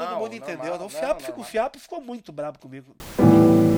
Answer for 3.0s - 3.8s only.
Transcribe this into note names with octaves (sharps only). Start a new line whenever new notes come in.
A2 E3 G3 B3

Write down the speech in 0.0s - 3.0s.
todo mundo entendeu. normal, o, Fiapo não, ficou, o. Fiapo ficou muito brabo comigo.